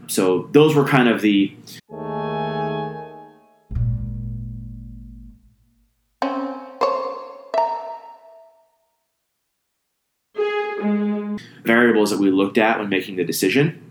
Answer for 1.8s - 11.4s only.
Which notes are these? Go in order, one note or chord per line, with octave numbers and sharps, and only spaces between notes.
D#2 D#3 A3 G#4 G#5 A5
G#1 A#2
C4 C#4
C5 C#5
E5 A#5
G#4
G#3